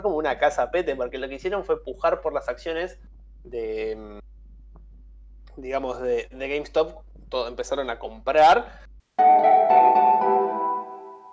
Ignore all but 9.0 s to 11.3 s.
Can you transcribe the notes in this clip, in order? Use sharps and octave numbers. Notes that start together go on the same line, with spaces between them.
D#4 A4 D#5 F#5
F#5
E5 G5
D#4 F#4 B4 F#5 A5
F#5 A5
E4 G4 B4 G5 B5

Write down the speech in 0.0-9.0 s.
como una casa pete, porque lo que hicieron fue pujar por las acciones de, digamos, de, de GameStop, todo, empezaron a comprar.